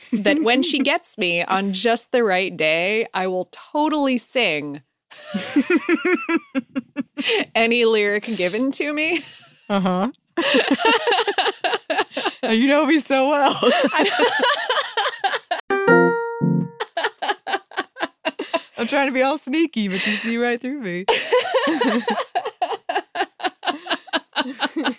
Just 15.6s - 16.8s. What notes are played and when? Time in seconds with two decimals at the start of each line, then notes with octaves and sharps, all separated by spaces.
15.70 G4
15.87 F3 C4 F4 A#4
16.41 D3 F3 A3 C4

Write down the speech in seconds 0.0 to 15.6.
that when she gets me on just the right day, I will totally sing Any lyric given to me. Uh huh. you know me so well.